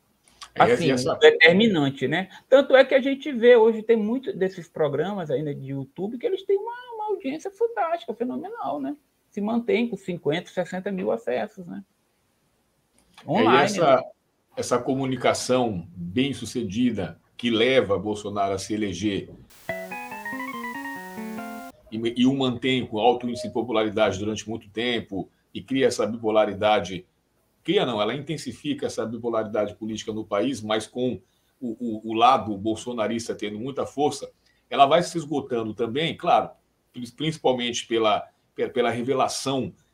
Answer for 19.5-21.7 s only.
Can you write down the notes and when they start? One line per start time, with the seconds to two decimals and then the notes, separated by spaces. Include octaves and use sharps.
19.69 F#3 E5
19.91 B3 G#5
20.11 G#3 A5
20.25 A#5
20.32 C4
20.40 B5
20.48 C#6
20.53 A#3 C6
20.64 B5
20.75 C#4 A#5
20.85 A#5
20.96 F#3
21.17 A3
21.38 C4 F5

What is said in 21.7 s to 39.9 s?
e, e o mantém com alto índice de popularidade durante muito tempo e cria essa bipolaridade. Cria não, ela intensifica essa bipolaridade política no país, mas com o, o, o lado bolsonarista tendo muita força, ela vai se esgotando também, claro, principalmente pela, pela revelação